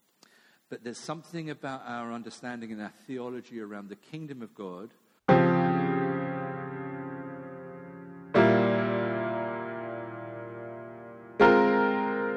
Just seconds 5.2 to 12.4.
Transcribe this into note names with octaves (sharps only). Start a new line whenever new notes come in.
C#3 F3 C4 G4
A#2 G3 A#3 E4
G#3 C4 F4 A#4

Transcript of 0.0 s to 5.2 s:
But there's something about our understanding and our theology around the kingdom of God